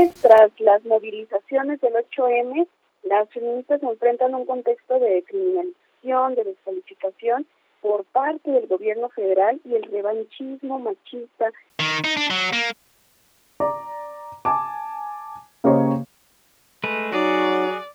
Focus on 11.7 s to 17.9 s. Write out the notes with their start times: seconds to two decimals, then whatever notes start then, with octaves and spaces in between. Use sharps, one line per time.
11.80 D#3
12.04 D#4
12.17 D4
12.30 F#3
12.53 A#3
13.60 D5 A#5 D6
14.45 G#5 A5 D6
15.64 C#3 A#3 G4 C5 C#5 D#5
16.84 G#3 A3 B4
17.13 F#3 D#4 F#4 G#4 C#5 D5